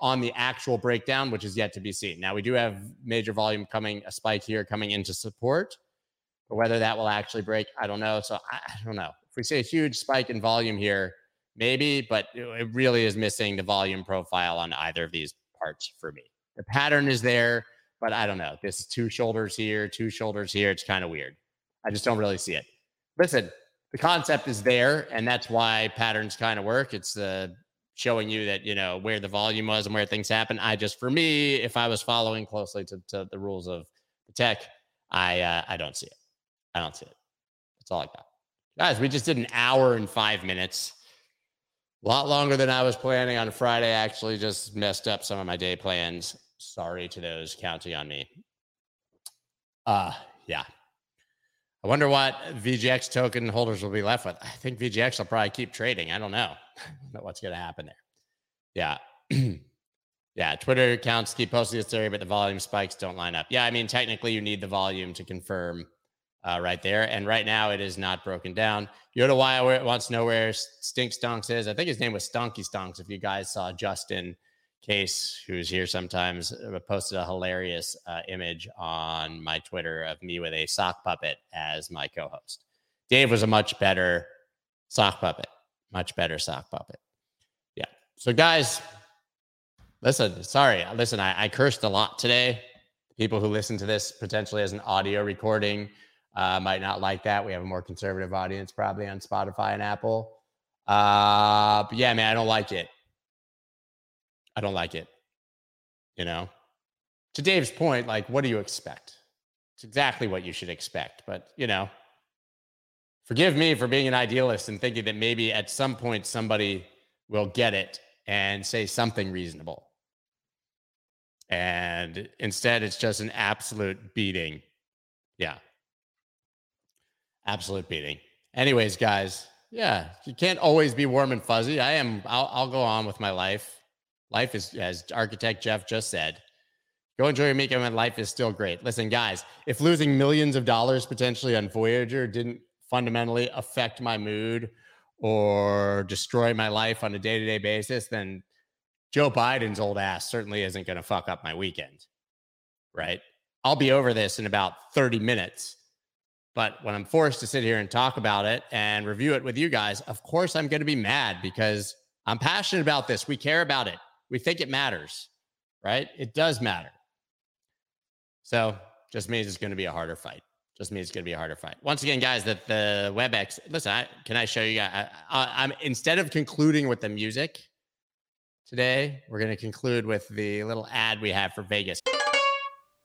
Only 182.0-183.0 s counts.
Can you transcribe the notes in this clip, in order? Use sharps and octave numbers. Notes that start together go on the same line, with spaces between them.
C5
D5
G#5
D5
C#5